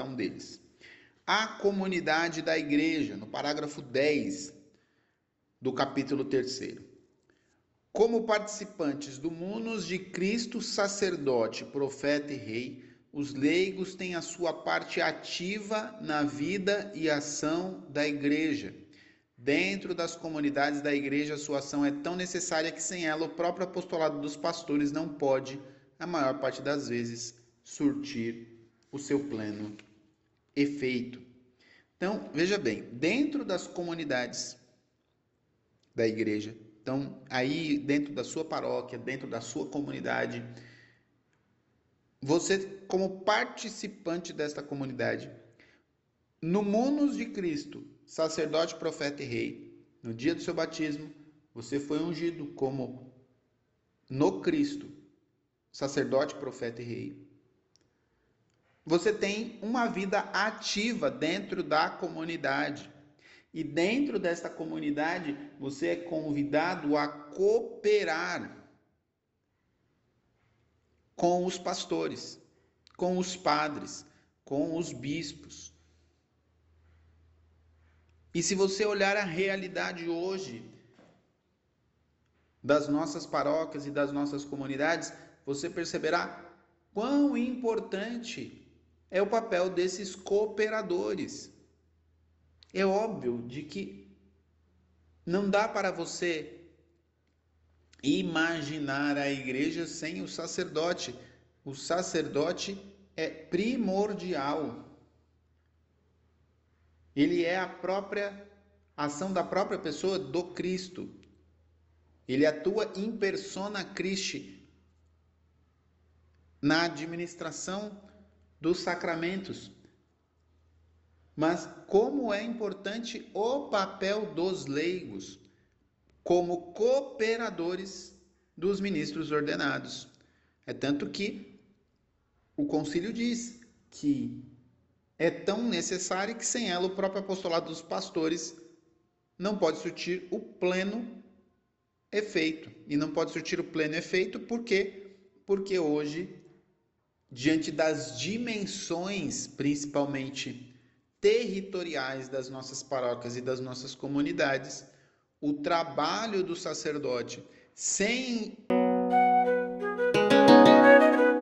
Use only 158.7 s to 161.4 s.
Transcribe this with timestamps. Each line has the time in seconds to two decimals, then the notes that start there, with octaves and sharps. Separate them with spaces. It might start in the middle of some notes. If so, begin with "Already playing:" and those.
Already playing: F#3 B3
159.10 F#5
159.45 B4
159.80 G#4
159.97 B4
160.14 G#3 B4
160.30 G#3 C#4 B4
160.44 B4
160.48 B3 D#4 C#5
160.65 C#4 F#4 D#5
160.82 C#5
161.00 D#5
161.11 C#5
161.16 B4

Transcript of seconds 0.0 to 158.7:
um deles. A comunidade da igreja, no parágrafo 10 do capítulo 3. Como participantes do munus de Cristo, sacerdote, profeta e rei, os leigos têm a sua parte ativa na vida e ação da igreja. Dentro das comunidades da igreja, a sua ação é tão necessária que sem ela o próprio apostolado dos pastores não pode, a maior parte das vezes, surtir o seu pleno efeito. Então, veja bem, dentro das comunidades da igreja, então, aí dentro da sua paróquia, dentro da sua comunidade, você como participante desta comunidade, no munus de Cristo, sacerdote, profeta e rei, no dia do seu batismo, você foi ungido como no Cristo, sacerdote, profeta e rei. Você tem uma vida ativa dentro da comunidade. E dentro desta comunidade, você é convidado a cooperar com os pastores, com os padres, com os bispos. E se você olhar a realidade hoje das nossas paróquias e das nossas comunidades, você perceberá quão importante é o papel desses cooperadores. É óbvio de que não dá para você imaginar a igreja sem o sacerdote. O sacerdote é primordial. Ele é a própria ação da própria pessoa do Cristo. Ele atua em persona Christi, na administração dos sacramentos. Mas como é importante o papel dos leigos como cooperadores dos ministros ordenados. É tanto que o concílio diz que é tão necessário que sem ela o próprio apostolado dos pastores não pode surtir o pleno efeito. E não pode surtir o pleno efeito por quê? Porque hoje, diante das dimensões, principalmente territoriais das nossas paróquias e das nossas comunidades, o trabalho do sacerdote sem